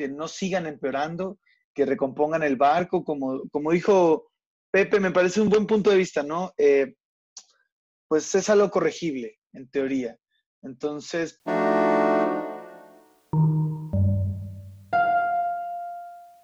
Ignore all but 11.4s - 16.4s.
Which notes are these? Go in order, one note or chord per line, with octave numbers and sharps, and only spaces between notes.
F3 A3 D4 D#4 F#4
D#3
G2
F5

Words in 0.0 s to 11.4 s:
Que no sigan empeorando que recompongan el barco, como, como dijo Pepe, me parece un buen punto de vista, ¿no? Eh, pues es algo corregible, en teoría. Entonces,